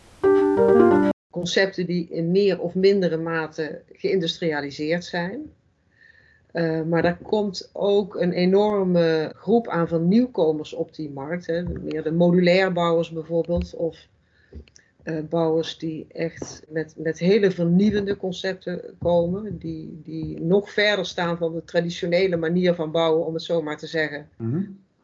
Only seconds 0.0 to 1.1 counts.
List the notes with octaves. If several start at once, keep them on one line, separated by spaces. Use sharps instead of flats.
D4 G4
D4
G3 A#4
G4
A#3
F4
G3 D4